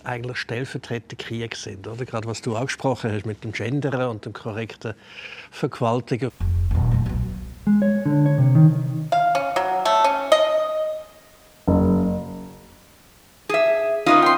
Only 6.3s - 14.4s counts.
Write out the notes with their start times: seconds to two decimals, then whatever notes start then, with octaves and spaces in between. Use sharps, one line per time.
6.40 F1
6.71 D#1 F#2
6.91 D#3 A3
7.06 B1 B2
7.67 G#3
7.82 C#5
8.06 D3
8.26 C#5
8.38 C3
8.55 D#3
9.12 F5
9.35 C#4
9.56 F#3
9.85 A3
10.04 C#4
10.32 D#5
11.68 F#1
13.49 G#4 E5
14.06 C#4 D#4 F4 B4 D#5 D#6
14.22 G5 C6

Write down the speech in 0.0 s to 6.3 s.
eigentlich stellvertretende Kriege sind. Oder? Gerade was du angesprochen hast mit dem Gendern und dem korrekten Vergewaltigen